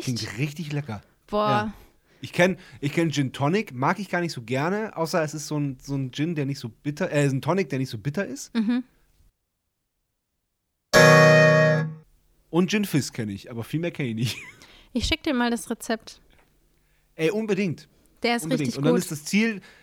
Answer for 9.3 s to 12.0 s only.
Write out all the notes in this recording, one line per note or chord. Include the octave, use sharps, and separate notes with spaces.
B2 D#3 F#3 D#5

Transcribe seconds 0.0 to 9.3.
Das klingt richtig lecker. Boah, Ja. Ich kenne ich kenn Gin Tonic, mag ich gar nicht so gerne, außer es ist so ein, so ein Gin, der nicht so bitter, äh, ein Tonic, der nicht so bitter ist. Mhm.